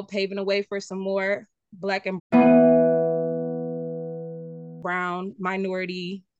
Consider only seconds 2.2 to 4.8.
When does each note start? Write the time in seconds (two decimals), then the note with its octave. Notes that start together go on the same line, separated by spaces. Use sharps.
2.32 E3 B3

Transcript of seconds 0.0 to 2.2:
paving the way for some more black and